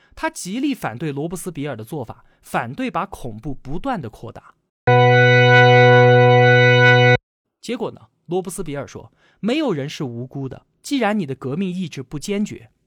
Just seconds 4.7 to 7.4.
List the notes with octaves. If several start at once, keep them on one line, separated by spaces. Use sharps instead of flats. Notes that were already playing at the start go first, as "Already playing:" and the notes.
B2 B4 F#5